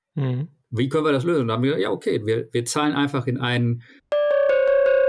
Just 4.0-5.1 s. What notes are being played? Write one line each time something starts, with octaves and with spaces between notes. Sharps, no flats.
D5
C#5
C5
C#5
C5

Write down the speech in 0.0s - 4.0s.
Mhm. Wie können wir das lösen? Und dann haben wir gesagt, ja, okay, wir, wir zahlen einfach in einen